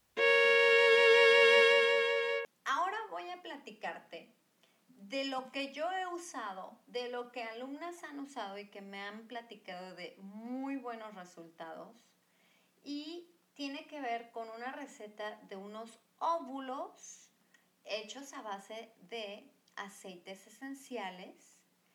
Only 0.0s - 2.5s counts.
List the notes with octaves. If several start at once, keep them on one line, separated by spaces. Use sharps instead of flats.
A#4 C#5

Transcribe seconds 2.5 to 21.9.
ahora voy a platicarte de lo que yo he usado, de lo que alumnas han usado y que me han platicado de muy buenos resultados y tiene que ver con una receta de unos óvulos hechos a base de aceites esenciales